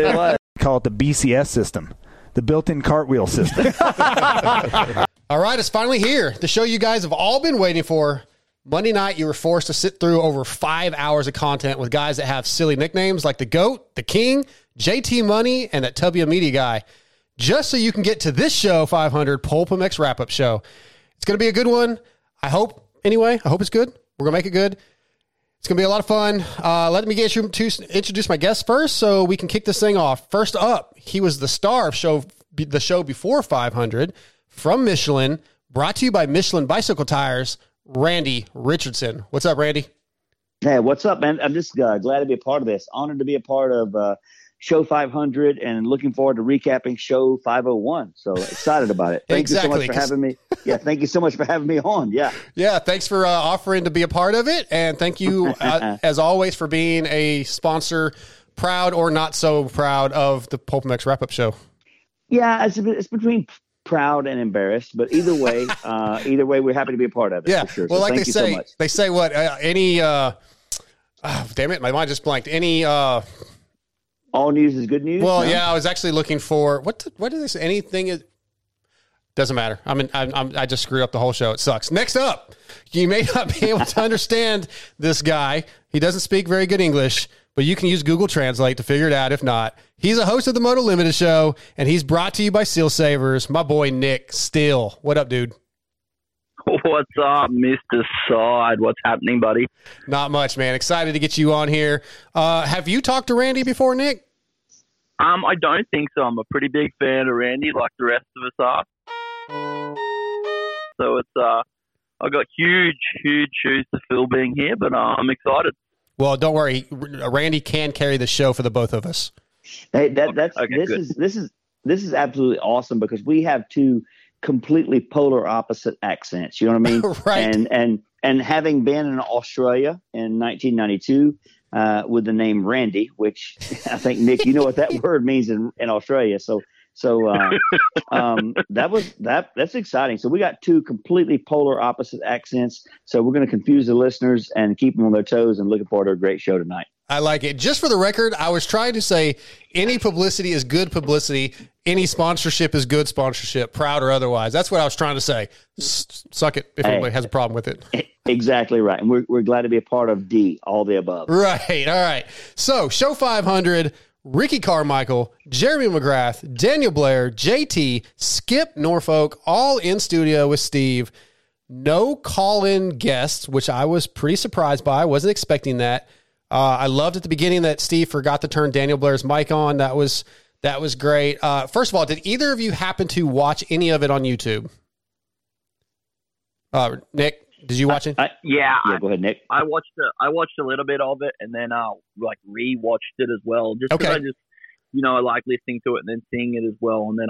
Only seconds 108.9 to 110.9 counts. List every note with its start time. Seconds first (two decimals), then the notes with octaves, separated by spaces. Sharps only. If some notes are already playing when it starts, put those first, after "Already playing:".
109.07 A#4
109.50 D3 B4
109.96 G#4 A#5
110.44 D#5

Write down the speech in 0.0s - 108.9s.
It was. Call it the BCS system, the built-in cartwheel system. All right, it's finally here. The show you guys have all been waiting for. Monday night, you were forced to sit through over five hours of content with guys that have silly nicknames like the GOAT, the King, JT Money, and that Tubby Media guy, just so you can get to this show, 500 Pulp MX wrap up show. It's going to be a good one. I hope, anyway, I hope it's good. We're going to make it good. It's going to be a lot of fun. Uh, let me get you to introduce my guest first so we can kick this thing off. First up, he was the star of show, the show before 500 from Michelin, brought to you by Michelin Bicycle Tires, Randy Richardson. What's up, Randy? Hey, what's up, man? I'm just uh, glad to be a part of this. Honored to be a part of uh, show 500 and looking forward to recapping show 501. So excited about it. Thank Exactly, you so much for having me. Yeah, thank you so much for having me on. Yeah. Yeah, thanks for uh, offering to be a part of it. And thank you, uh, as always, for being a sponsor proud or not so proud of the Pulp MX wrap up show? Yeah, it's, it's between proud and embarrassed, but either way, uh, either way, we're happy to be a part of it. Yeah. sure. Well, so like thank they you say, so they say what uh, any. Uh, oh, damn it, my mind just blanked. Any. Uh, All news is good news. well, No? yeah, I was actually looking for what. Did, what did they say? Anything. Is, doesn't matter. I mean, I'm, I'm I just screwed up the whole show. It sucks. Next up, you may not be able to understand this guy. He doesn't speak very good English, but you can use Google Translate to figure it out. If not, he's a host of the Moto Limited Show, and he's brought to you by Seal Savers. My boy Nic Still. What up, dude? What's up, Mr. Side? What's happening, buddy? Not much, man. Excited to get you on here. Uh, have you talked to Randy before, Nick? Um, I don't think so. I'm a pretty big fan of Randy, like the rest of us are.